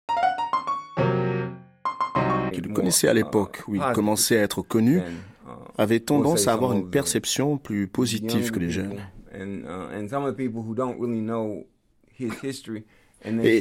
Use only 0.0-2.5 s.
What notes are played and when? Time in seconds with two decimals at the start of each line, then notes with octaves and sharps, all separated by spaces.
0.09 A#5
0.17 F5
0.23 F#5
0.38 A#5
0.53 C6
0.67 C#6
0.97 F2 C3 F#3 A#3
1.85 C6
2.01 C6
2.15 C2 C3 F#3 C4 D#4 C6
2.30 C#6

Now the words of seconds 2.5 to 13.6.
qui le connaissaient à uh, l'époque où il commençait à être connu, uh, avaient tendance à avoir une perception plus positive que les jeunes. Et,